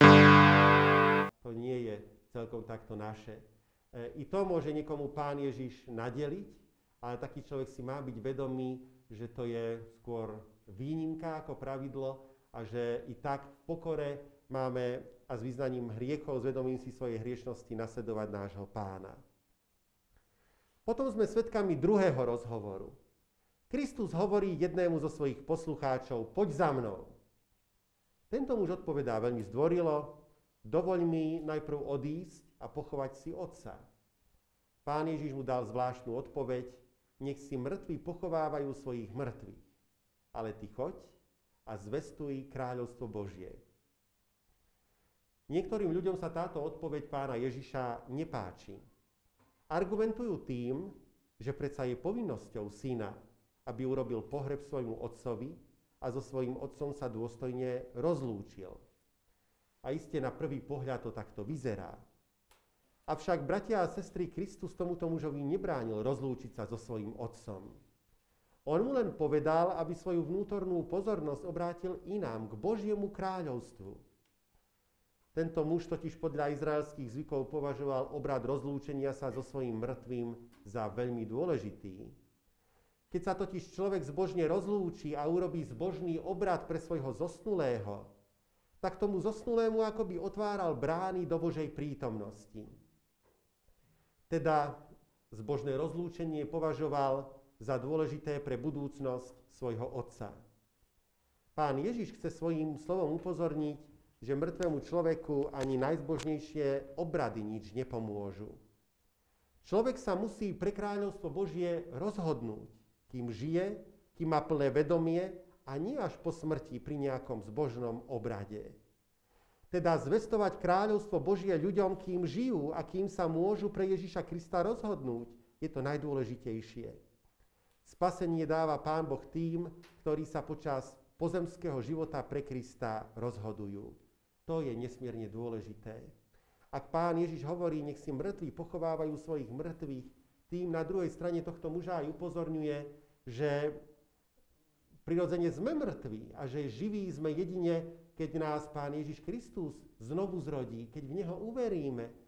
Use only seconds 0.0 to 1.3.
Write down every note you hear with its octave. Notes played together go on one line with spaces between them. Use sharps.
G2 D3